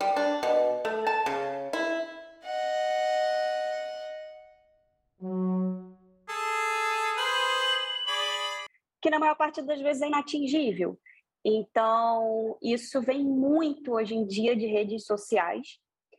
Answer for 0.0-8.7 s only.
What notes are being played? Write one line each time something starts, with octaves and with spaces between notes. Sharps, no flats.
G3
D4
B2
A3
A5
C#3
E4
D#5 F#5
F#3
G#4 A4
B4 C5 F#7
G#4 D5 B5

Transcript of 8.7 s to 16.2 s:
que na maior parte das vezes é inatingível. Então, isso vem muito hoje em dia de redes sociais.